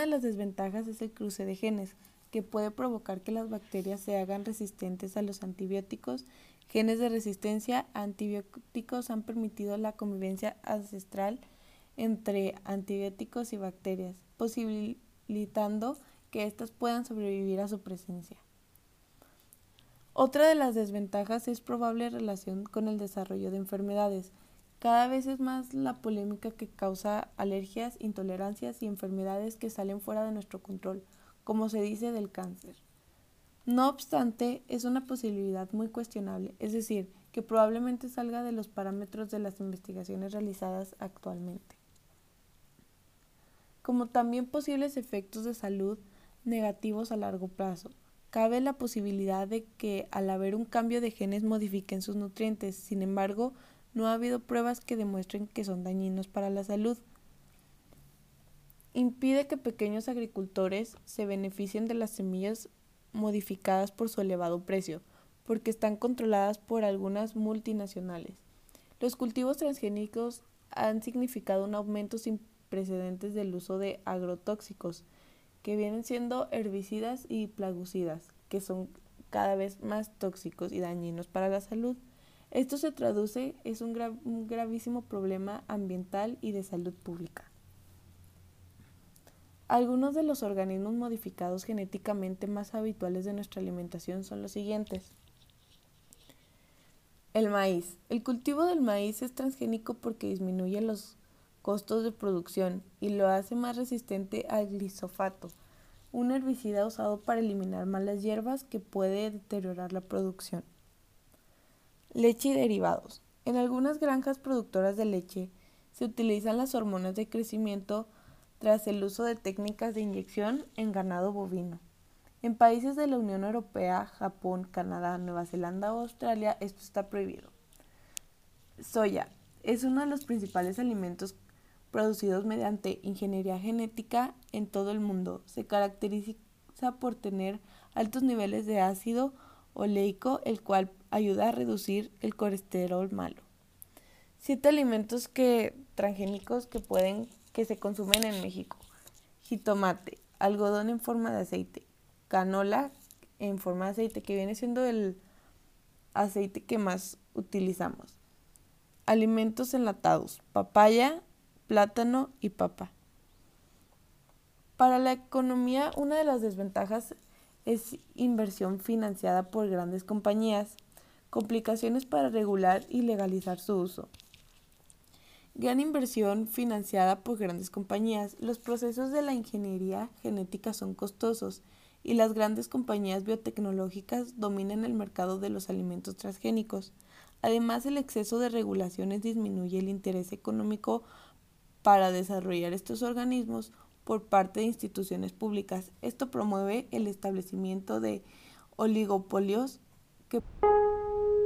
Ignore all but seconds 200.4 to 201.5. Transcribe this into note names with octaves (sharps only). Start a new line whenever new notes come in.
G#4